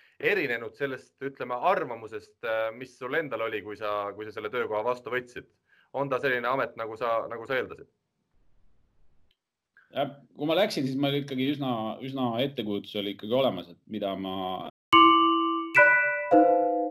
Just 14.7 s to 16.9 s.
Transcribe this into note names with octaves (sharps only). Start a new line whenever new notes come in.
E4 C6 D6 C#7 F7 F#7
D5 B5 F#6 B6 D7 E7
D#4 B4 C5 F5